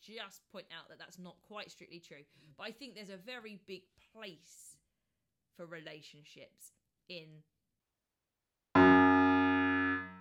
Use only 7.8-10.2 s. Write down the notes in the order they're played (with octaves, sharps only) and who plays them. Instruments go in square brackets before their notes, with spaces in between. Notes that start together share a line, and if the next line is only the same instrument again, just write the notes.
[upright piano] F#2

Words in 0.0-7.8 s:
just point out that that's not quite strictly true but i think there's a very big place for relationships in